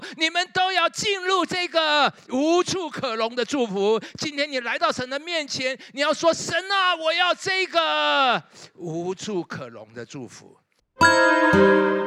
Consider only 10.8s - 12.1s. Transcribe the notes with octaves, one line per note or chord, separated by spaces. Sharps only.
D#4 E4 C5 B5 F6 G#6
G3